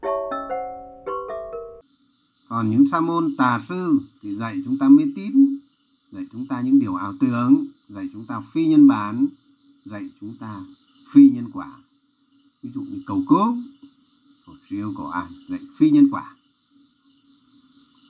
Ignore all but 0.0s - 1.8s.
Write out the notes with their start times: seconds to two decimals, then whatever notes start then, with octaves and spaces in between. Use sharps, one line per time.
0.03 E4 G4 C#5 E5 A5 C#6
0.31 C#4 D#5 E6
0.50 C5 F#5
1.06 G4 B4 C6 C#6
1.28 A4 E5 D6
1.53 A#4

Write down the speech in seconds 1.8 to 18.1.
Còn những sa môn tà sư thì dạy chúng ta mê tín, dạy chúng ta những điều ảo tưởng, dạy chúng ta phi nhân bản, dạy chúng ta phi nhân quả ví dụ như cầu cứu cầu siêu, cầu an dạy phi nhân quả.